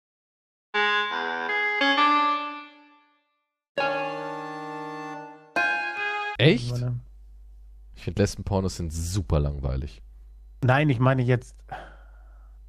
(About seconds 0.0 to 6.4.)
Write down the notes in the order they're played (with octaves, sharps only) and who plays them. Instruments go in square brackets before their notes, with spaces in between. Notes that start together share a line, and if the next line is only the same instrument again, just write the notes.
[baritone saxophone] G#3
E2
G#4
C#4
D4
[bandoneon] D#3 D4 A5 [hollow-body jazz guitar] C#5 G#5
[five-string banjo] F4 [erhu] G#5 [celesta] G6 D#7
[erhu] G#4 [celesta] D#7